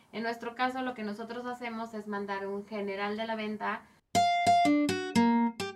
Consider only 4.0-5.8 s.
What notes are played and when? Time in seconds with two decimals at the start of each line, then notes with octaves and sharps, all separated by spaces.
4.15 F5
4.47 F5
4.65 D4
4.89 F#4
5.15 A#3
5.60 G4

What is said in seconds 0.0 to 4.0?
En nuestro caso, lo que nosotros hacemos es mandar un general de la venta